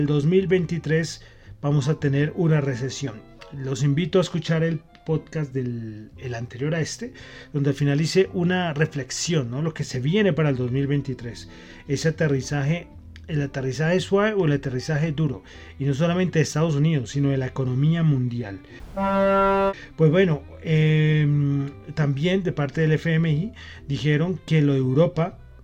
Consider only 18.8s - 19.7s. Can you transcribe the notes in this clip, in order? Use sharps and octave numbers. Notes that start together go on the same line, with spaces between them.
G3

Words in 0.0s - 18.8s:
el 2023 vamos a tener una recesión. Los invito a escuchar el podcast del el anterior a este, donde al final hice una reflexión, ¿no? lo que se viene para el 2023, ese aterrizaje, el aterrizaje suave o el aterrizaje duro, y no solamente de Estados Unidos, sino de la economía mundial.